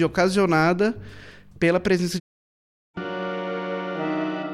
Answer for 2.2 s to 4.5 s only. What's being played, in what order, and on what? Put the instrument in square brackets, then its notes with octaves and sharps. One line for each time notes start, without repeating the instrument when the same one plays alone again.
[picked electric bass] F#3 [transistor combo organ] D4 F4 F#4 [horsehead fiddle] A#4 C#5
[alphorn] D#3 [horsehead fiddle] D#4 E5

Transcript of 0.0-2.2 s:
ocasionada pela presença